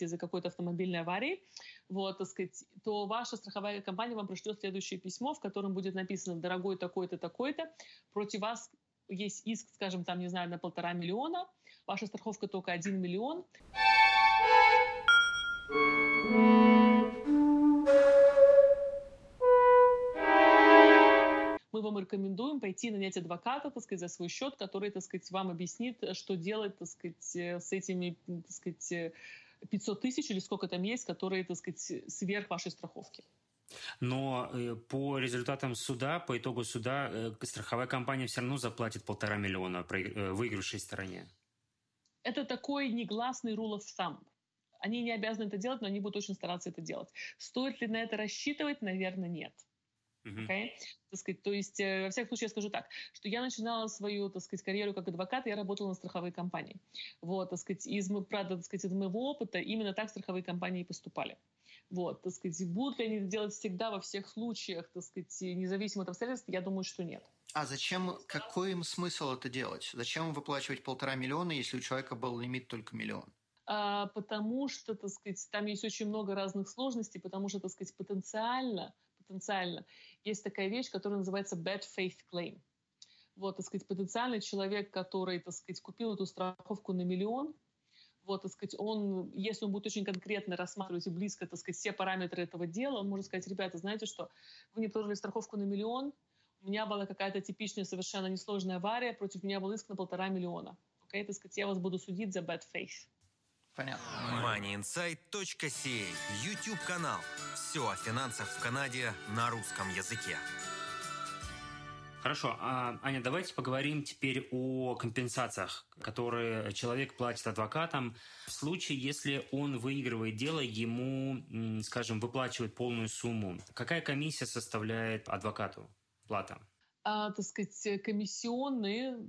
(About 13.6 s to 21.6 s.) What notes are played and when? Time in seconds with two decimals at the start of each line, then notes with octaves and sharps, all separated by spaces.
13.76 G5 A5 C#6
14.41 A4 B4 G#5
15.08 F6
15.71 D3 C#6
16.27 A3 B3
17.26 D4
17.86 C#5
19.42 B4
20.18 D#4 E4 G4 G#4 C#5